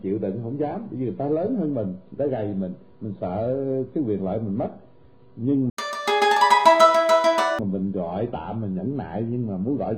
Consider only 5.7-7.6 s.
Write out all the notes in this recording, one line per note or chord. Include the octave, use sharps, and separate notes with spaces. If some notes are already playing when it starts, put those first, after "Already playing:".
D5
D5
G#4
G#4 G#5
A5
D5 B5
G#4 B5
E4 B5
B4 E5
E4
B4 E5
E4
D5 F#5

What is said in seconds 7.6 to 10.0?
mà mình gọi tạm, mình nhẫn nại, nhưng mà muốn gọi